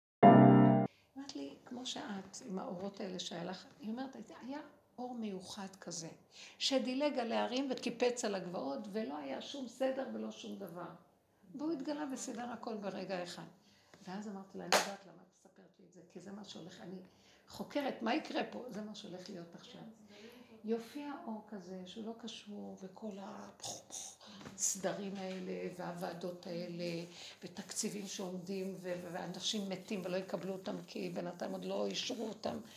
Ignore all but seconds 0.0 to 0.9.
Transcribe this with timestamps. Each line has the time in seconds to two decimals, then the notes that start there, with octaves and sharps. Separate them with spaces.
0.23 C3 G3 A#3 D4 F5